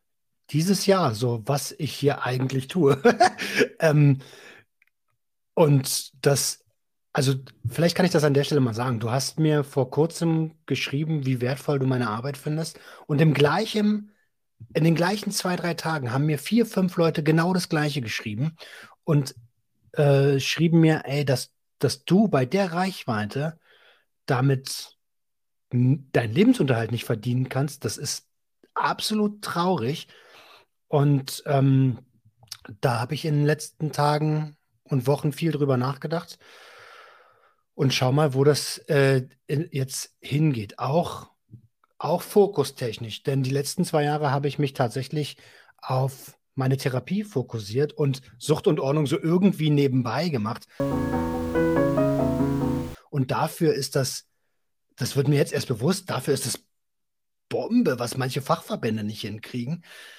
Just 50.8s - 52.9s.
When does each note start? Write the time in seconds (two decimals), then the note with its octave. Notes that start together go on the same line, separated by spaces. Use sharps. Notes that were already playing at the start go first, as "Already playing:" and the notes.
Already playing: C#3 C#5
50.91 E2
51.13 E2
51.33 E2
51.55 E3 B4
51.76 C#3 C#5
51.97 C#3 D#5
52.19 E2 E5
52.39 C#3
52.61 E2